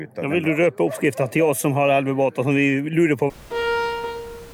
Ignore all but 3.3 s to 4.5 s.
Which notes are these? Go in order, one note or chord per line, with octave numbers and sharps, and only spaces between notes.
A#4